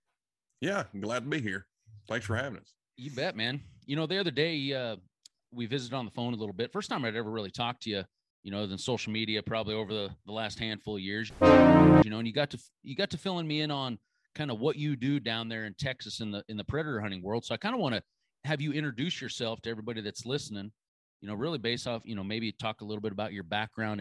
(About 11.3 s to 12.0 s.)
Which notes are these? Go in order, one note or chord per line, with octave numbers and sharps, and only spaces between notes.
F2 D3 C4 D#4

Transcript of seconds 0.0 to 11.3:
Yeah, I'm glad to be here. Thanks for having us. You bet, man. You know, the other day uh, we visited on the phone a little bit. First time I'd ever really talked to you, you know, than social media, probably over the, the last handful of years.